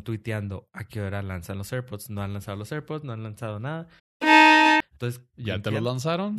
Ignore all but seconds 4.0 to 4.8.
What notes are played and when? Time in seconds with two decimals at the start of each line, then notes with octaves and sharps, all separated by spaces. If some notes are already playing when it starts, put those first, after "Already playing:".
4.24 D#4 A5